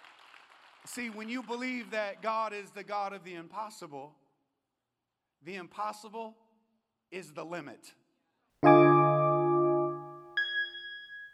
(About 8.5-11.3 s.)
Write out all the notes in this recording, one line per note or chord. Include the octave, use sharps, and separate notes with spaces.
D3 F4 D#5 G#5 D6
G#6